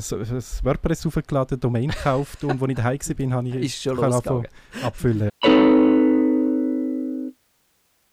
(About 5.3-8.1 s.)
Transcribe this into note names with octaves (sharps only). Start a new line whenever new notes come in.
C4 D#4 A4 B4 C#5 B5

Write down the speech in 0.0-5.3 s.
ein WordPress aufgeladen, Domain gekauft und als ich daheim war, habe ich Ist schon kann abfüllen.